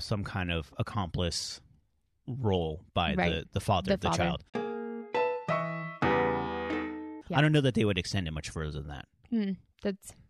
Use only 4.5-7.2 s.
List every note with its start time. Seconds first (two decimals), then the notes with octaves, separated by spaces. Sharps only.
4.55 A#3 G#4
5.14 B4 E5 A5
5.48 E3 D#5 E5 C#6
6.02 E2 C#3 G3 B3
6.70 D#4 A4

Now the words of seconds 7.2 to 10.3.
yeah. I don't know that they would extend it much further than that. Hmm, that's